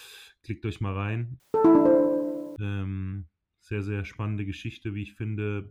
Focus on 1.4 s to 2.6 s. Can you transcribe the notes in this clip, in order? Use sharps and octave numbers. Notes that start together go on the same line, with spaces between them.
A4
E4
D4
C5